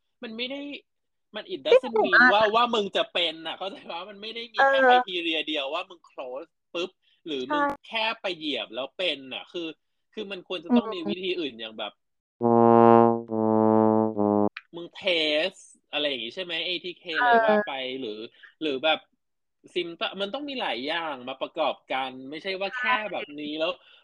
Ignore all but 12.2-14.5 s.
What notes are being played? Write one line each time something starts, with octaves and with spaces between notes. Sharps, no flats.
A#2
A2
G#2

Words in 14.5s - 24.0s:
มึงเทส อะไรอย่างงี้ใช่ไหม ATK อะไรว่าไปหรือ หรือแบบซิมมันต้องมีหลายอย่างมาประกอบกัน ไม่ใช่ว่าแค่แบบนี้แล้ว